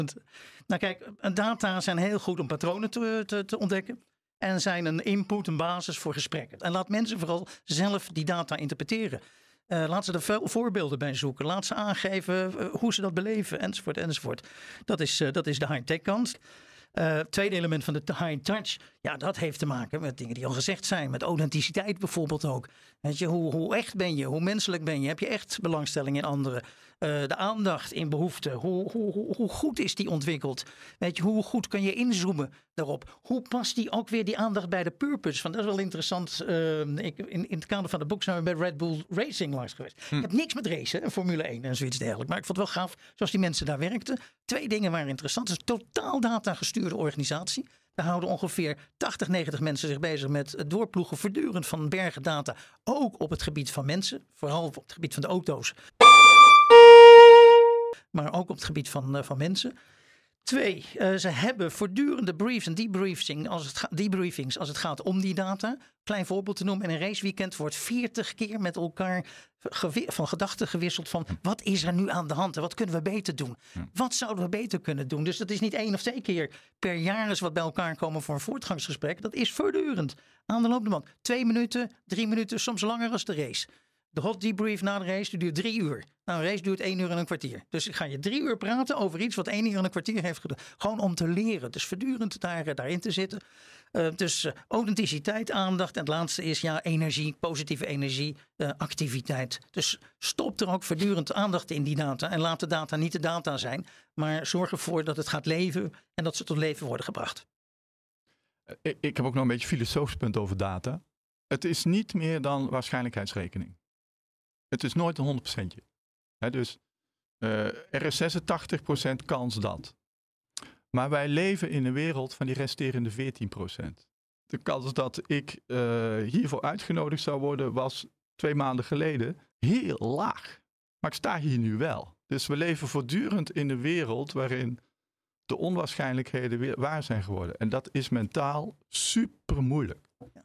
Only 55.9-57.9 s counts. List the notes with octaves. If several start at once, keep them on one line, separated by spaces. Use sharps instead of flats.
D6
A#4